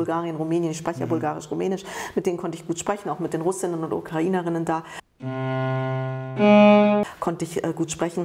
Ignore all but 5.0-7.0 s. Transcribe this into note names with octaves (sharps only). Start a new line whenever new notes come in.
C3
G#3